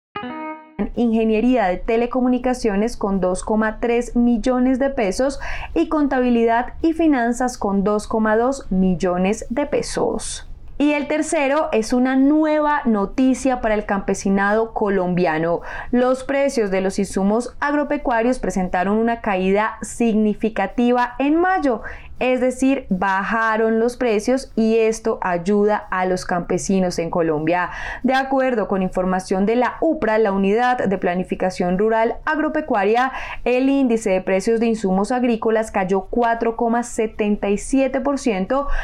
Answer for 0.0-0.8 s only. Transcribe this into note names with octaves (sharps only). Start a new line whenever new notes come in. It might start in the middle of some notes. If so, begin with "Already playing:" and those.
G#4
B3
D#4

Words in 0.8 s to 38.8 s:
en ingeniería de telecomunicaciones con 2,3 millones de pesos y contabilidad y finanzas con 2,2 millones de pesos. Y el tercero es una nueva noticia para el campesinado colombiano. Los precios de los insumos agropecuarios presentaron una caída significativa en mayo es decir, bajaron los precios y esto ayuda a los campesinos en Colombia. De acuerdo con información de la UPRA, la Unidad de Planificación Rural Agropecuaria, el índice de precios de insumos agrícolas cayó 4,77%,